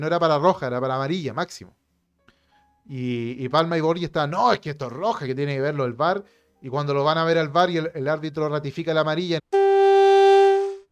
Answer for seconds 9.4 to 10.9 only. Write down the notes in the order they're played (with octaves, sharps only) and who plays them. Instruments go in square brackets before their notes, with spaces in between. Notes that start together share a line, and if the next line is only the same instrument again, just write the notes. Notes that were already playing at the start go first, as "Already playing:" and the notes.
[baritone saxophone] G4